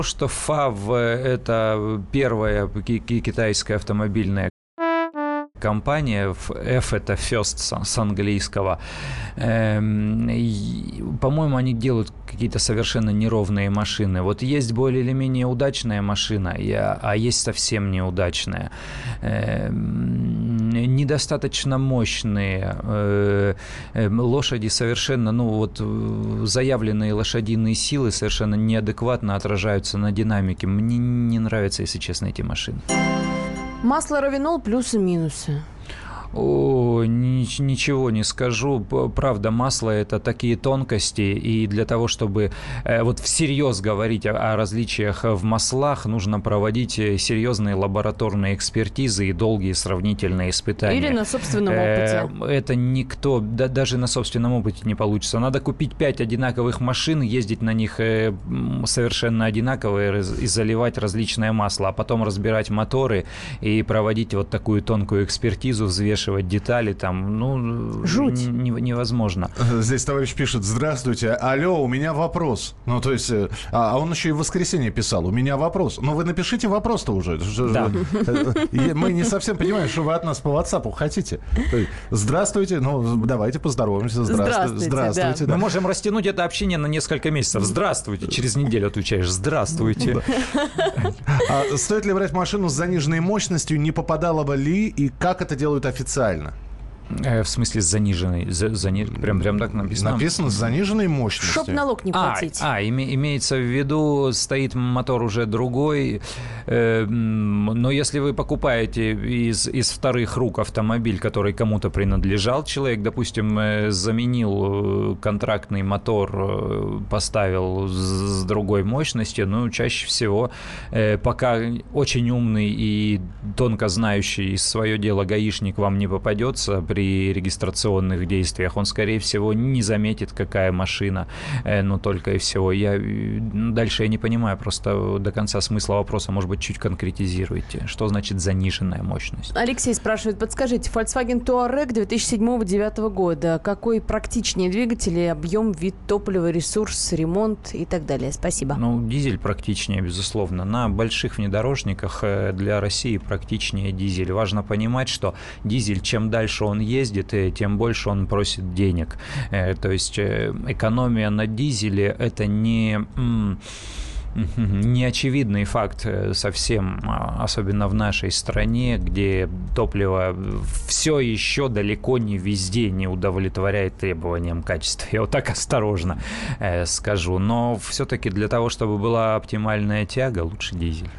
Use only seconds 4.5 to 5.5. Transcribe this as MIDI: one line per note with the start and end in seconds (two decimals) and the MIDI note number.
4.79 5.05 64
5.15 5.41 62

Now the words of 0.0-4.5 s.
что FAV– это первая китайская автомобильная